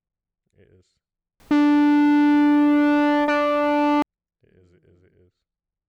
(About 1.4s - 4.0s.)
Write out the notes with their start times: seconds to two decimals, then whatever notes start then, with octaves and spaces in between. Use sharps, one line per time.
1.51 D4
3.28 D4